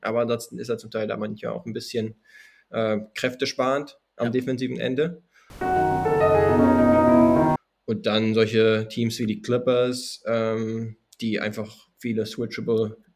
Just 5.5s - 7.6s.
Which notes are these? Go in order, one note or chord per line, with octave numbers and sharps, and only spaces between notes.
F#2 F#4
D#3
F#2
F#1 A4
F#1 D#5
F#1 G#4
B2 D#4
C#4
C#2 D#4
B2 D#4
B2 D#4
B2 E4
B2
D#3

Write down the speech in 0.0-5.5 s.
Aber ansonsten ist er zum Teil da manchmal auch ein bisschen äh, kräftesparend am ja. defensiven Ende.